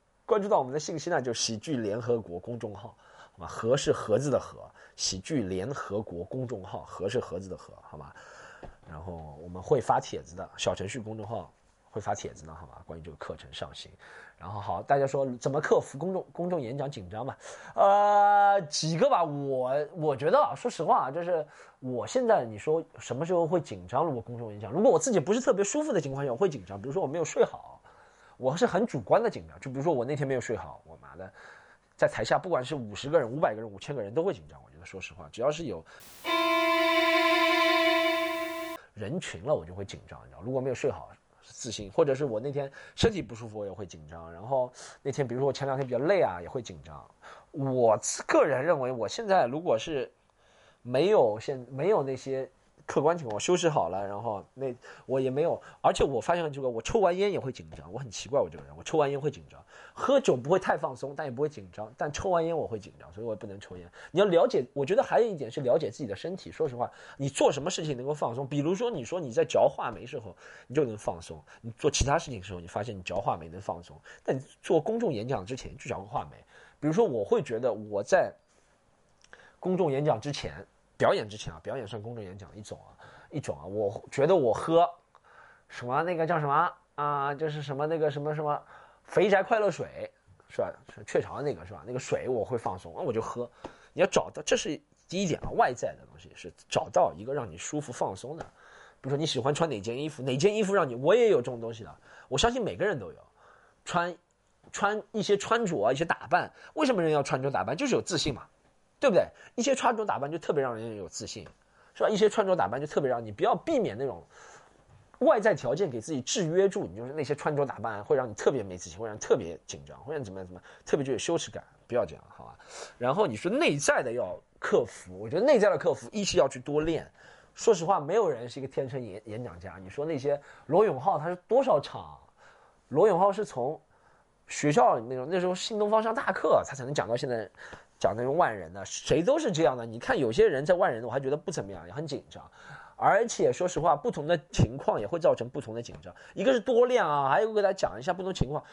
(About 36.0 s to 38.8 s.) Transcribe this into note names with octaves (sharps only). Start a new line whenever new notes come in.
E4 F4